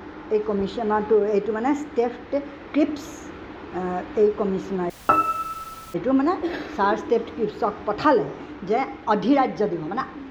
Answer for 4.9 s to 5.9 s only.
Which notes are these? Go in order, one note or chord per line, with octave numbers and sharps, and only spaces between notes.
E6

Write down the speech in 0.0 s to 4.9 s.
এই কমিশ্যনাৰটো এইটো মানে ষ্টেফ ক্ৰিপছ এই কমিশ্যনাৰ